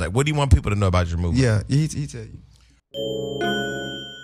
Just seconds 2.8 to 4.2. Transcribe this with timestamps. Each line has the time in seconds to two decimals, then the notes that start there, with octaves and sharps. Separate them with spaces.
2.94 C2 C#3 A4 C#5 G7
3.41 G#3 F4 F5 F#6 G7